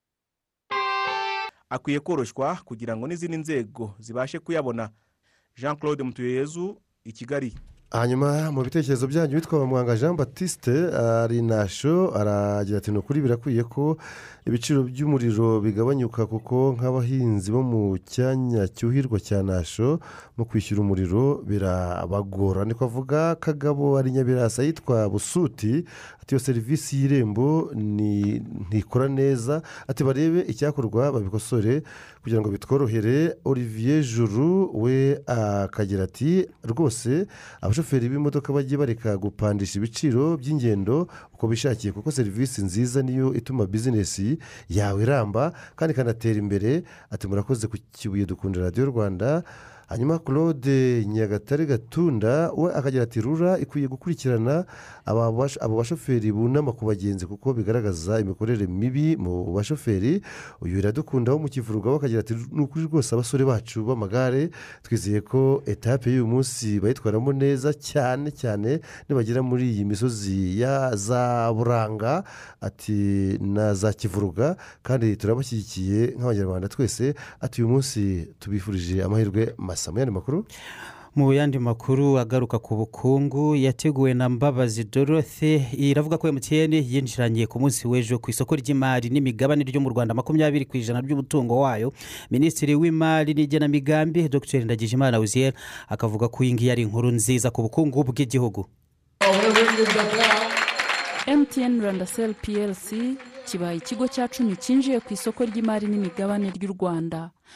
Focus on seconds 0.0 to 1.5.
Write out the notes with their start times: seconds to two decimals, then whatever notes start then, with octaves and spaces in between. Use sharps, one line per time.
0.72 G4 C5
1.07 A4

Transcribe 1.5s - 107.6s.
akwiye koroshywa kugira ngo n'izindi nzego zibashe kuyabona. Jean claude mutuyeyezu i kigali. Hanyuma mu bitekerezo byanyu witwa mwanga jean batiste ari nasho aragira ati ni ukuri birakwiye ko ibiciro by'umuriro bigabanyuka kuko nk'abahinzi bo mu cyanya cyuhirwa cya nasho mu kwishyura umuriro birabagora. Niko avuga kagabo ari nyabirasa yitwa busuti ati iyo serivisi y'irembo ntikora neza. Ati barebe icyakorwa babikosore kugira ngo bitworohere olivier juru we akagira ati rwose abashoferi b'imodoka bajye bareka gupandisha ibiciro by'ingendo uko bishakiye kuko serivisi nziza niyo ituma bizinesi yawe iramba kandi ikanatera imbere. Ati murakoze ku kibuye dukunda radiyo rwanda. Hanyuma claude nyagatare gatunda we akagira ati rura ikwiye gukurikirana abo bashoferi bunama ku bagenzi kuko bigaragaza imikorere mibi mu bashoferi. Uyu iradukunda wo mu kivuruga we akagira ati ni ukuri rwose abasore bacu b'amagare twizeye ko etape y'uyu munsi bayitwaramo neza cyane cyane nibagera muri iyi misozi ya za buranga. Ati na za kivuruga kandi turabashyigikiye nk'abanyarwanda twese ati uyu munsi tubifurije amahirwe masa mu yandi makuru. Mu yandi makuru agaruka ku bukungu yateguwe na mbabazi dorothe iravuga ko emutiyeni yinjiranye ku munsi w'ejo ku isoko ry'imari n'imigabane ryo mu rwanda makumyabiri ku ijana by'umutungo wayo. Minisitiri w'imari n'igenamigambi dr. Ndagijimana wiziyeri akavuga ko iyi ngiyi ari inkuru nziza ku bukungu bw'igihugu. Emutiyeni rwanda seli piyerisi kibaye ikigo cya cumi cyinjiye ku isoko ry'imari n'imigabane ry'u rwanda.